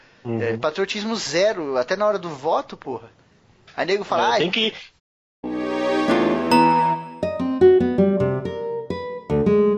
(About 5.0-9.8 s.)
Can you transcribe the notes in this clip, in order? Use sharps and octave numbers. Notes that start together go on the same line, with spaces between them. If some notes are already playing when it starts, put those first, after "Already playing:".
B1 D#4 G4 C#5
E2 E3 A3 D4 F4
B3 A#5
D#5
C4
F#4
B3
G3
C3
A#4
B4
D2
G#3